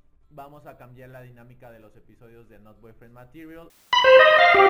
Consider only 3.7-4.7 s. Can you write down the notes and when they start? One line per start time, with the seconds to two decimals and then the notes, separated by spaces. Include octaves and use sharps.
3.93 B5
4.04 C5
4.19 D#5
4.39 F5
4.54 G4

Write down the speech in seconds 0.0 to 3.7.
Vamos a cambiar la dinámica de los episodios de Not Boyfriend Material.